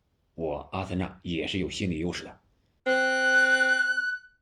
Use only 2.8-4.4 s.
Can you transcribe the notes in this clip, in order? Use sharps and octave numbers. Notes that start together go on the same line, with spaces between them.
C4 F#6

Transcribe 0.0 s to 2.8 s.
我阿森纳也是有心理优势的，